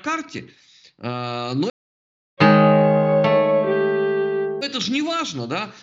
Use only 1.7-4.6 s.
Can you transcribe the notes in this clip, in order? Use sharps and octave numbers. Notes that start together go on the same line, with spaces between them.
D#3 G#3 C#5
A3
G4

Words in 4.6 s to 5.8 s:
это же не важно, да?